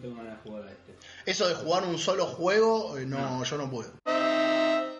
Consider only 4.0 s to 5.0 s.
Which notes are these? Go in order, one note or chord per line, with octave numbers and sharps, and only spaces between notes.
C4 D#4 E5